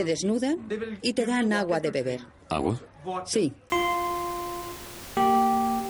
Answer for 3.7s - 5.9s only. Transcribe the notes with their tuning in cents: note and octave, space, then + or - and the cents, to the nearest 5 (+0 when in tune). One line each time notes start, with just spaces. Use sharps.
F4 +0 C6 -10
A#3 -20 G4 -10